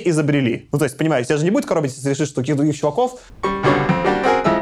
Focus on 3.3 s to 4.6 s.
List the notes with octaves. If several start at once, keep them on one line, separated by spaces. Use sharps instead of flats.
G3 C#6
C#2 B2 D3 G3 C#5
F2 C4
G3 A#3 D4 F#4 G4
C4 F#4 G#4 A#4
F2 F3 G#3 E4 E6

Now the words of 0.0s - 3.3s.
изобрели. Ну, то есть, понимаешь, тебя же не будет коробить, если решишь, что каких других чуваков,